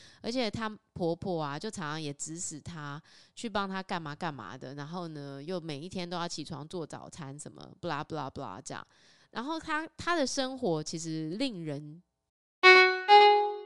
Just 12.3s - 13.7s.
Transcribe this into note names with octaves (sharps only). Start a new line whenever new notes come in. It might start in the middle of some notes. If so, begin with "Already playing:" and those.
F#4
G#4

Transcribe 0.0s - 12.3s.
而且她婆婆啊，就常常也指使她去帮她干嘛干嘛的。然后呢，又每一天都要起床做早餐，什么不啦不啦不啦这样。然后她她的生活其实令人